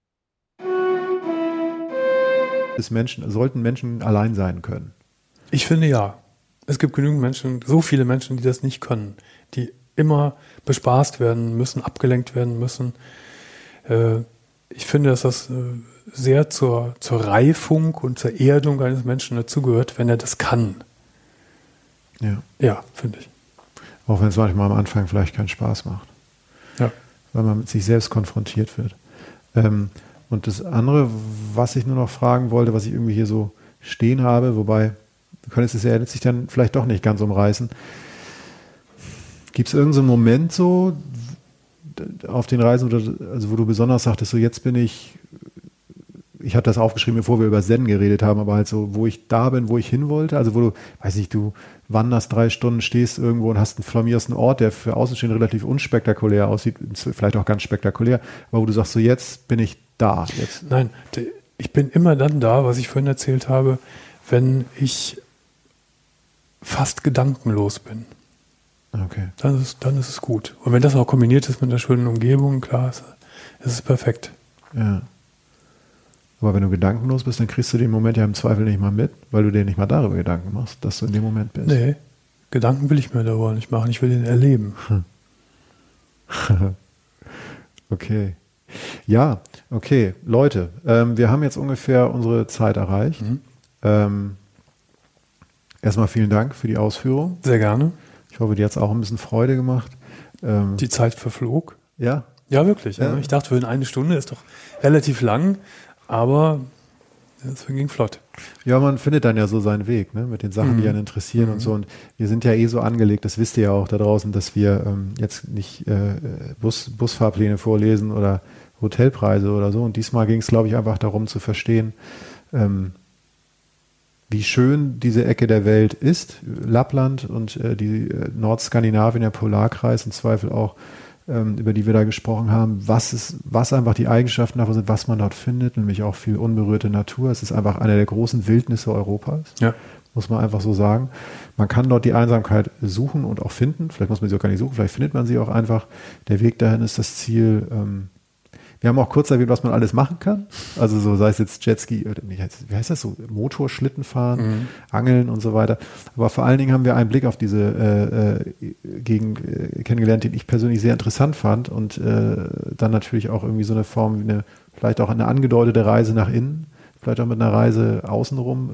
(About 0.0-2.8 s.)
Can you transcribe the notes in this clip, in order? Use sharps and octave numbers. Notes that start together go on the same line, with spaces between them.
F#4
E4
C5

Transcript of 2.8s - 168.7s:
es Menschen, sollten Menschen allein sein können? Ich finde ja. Es gibt genügend Menschen, so viele Menschen, die das nicht können, die immer bespaßt werden müssen, abgelenkt werden müssen. Äh, ich finde, dass das äh, sehr zur, zur Reifung und zur Erdung eines Menschen dazugehört, wenn er das kann. Ja. Ja, finde ich. Auch wenn es manchmal am Anfang vielleicht keinen Spaß macht. Ja. Weil man mit sich selbst konfrontiert wird. Ähm, und das andere, was ich nur noch fragen wollte, was ich irgendwie hier so stehen habe, wobei, du könntest es ja letztlich dann vielleicht doch nicht ganz umreißen. Gibt es irgendeinen Moment so auf den Reisen, also wo du besonders sagtest, so jetzt bin ich, ich hatte das aufgeschrieben, bevor wir über Zen geredet haben, aber halt so, wo ich da bin, wo ich hin wollte, also wo du, weiß nicht, du wanderst drei Stunden, stehst irgendwo und hast einen flamiersten Ort, der für Außenstehende relativ unspektakulär aussieht, vielleicht auch ganz spektakulär, aber wo du sagst, so jetzt bin ich da jetzt? Nein, ich bin immer dann da, was ich vorhin erzählt habe, wenn ich fast gedankenlos bin. Okay. Dann ist, dann ist es gut. Und wenn das auch kombiniert ist mit einer schönen Umgebung, klar, ist, ist es perfekt. Ja. Aber wenn du gedankenlos bist, dann kriegst du den Moment ja im Zweifel nicht mal mit, weil du dir nicht mal darüber Gedanken machst, dass du in dem Moment bist. Nee, Gedanken will ich mir darüber nicht machen, ich will ihn erleben. okay. Ja, okay. Leute, ähm, wir haben jetzt ungefähr unsere Zeit erreicht. Mhm. Ähm, erstmal vielen Dank für die Ausführung. Sehr gerne. Ich hoffe, dir hat es auch ein bisschen Freude gemacht. Ähm, die Zeit verflog. Ja. Ja, wirklich. Ja. Ich dachte, für eine Stunde ist doch relativ lang, aber es ging flott. Ja, man findet dann ja so seinen Weg, ne, mit den Sachen, mhm. die einen interessieren mhm. und so. Und wir sind ja eh so angelegt, das wisst ihr ja auch da draußen, dass wir ähm, jetzt nicht äh, Bus, Busfahrpläne vorlesen oder Hotelpreise oder so. Und diesmal ging es, glaube ich, einfach darum zu verstehen, ähm, wie schön diese Ecke der Welt ist. Lappland und äh, die äh, Nordskandinavien, der Polarkreis, im Zweifel auch ähm, über die wir da gesprochen haben, was, ist, was einfach die Eigenschaften davon sind, was man dort findet, nämlich auch viel unberührte Natur. Es ist einfach eine der großen Wildnisse Europas, ja. muss man einfach so sagen. Man kann dort die Einsamkeit suchen und auch finden. Vielleicht muss man sie auch gar nicht suchen, vielleicht findet man sie auch einfach. Der Weg dahin ist das Ziel, ähm, wir haben auch kurz erwähnt, was man alles machen kann. Also so sei es jetzt Jetski, wie heißt das so, Motorschlitten fahren, mhm. Angeln und so weiter. Aber vor allen Dingen haben wir einen Blick auf diese äh, äh, Gegend äh, kennengelernt, den ich persönlich sehr interessant fand und äh, dann natürlich auch irgendwie so eine Form wie eine, vielleicht auch eine angedeutete Reise nach innen, vielleicht auch mit einer Reise außenrum mhm.